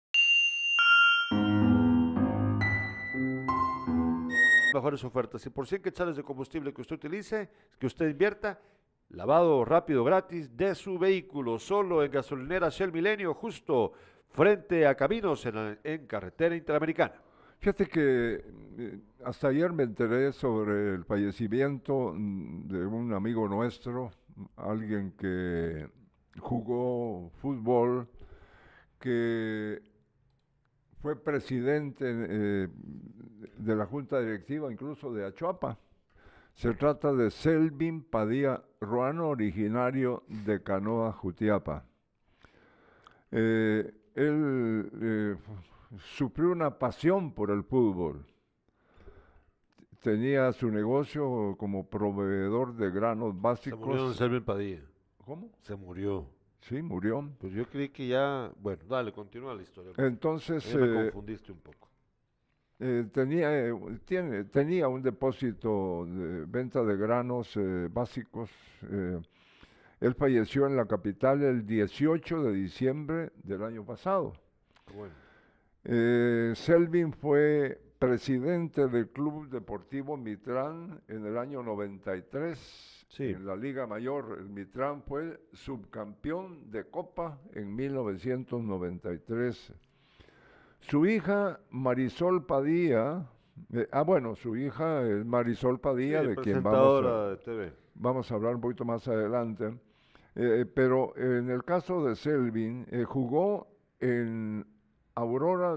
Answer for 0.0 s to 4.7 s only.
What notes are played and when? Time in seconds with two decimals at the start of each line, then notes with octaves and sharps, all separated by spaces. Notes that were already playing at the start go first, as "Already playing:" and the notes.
0.14 F7
0.79 F6
1.31 G#2
1.61 E2
2.16 G#1
2.61 B6
3.14 C3
3.48 C6
3.87 E2
4.32 A#6